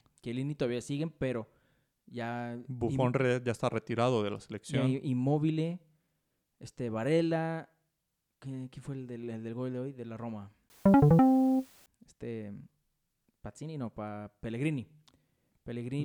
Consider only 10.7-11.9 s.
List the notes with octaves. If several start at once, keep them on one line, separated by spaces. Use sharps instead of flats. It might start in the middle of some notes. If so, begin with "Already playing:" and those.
G3
C#4
D3
E3
C4